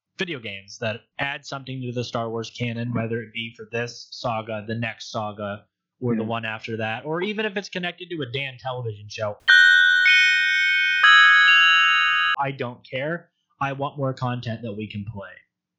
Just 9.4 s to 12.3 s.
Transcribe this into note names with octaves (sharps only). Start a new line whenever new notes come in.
F#6 G6 A#6 G7
C#7 D#7 G7
D#6 E6 G#6 F#7
F7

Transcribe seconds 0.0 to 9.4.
video games that add something to the Star Wars canon, whether it be for this saga, the next saga, or the one after that, or even if it's connected to a damn television show.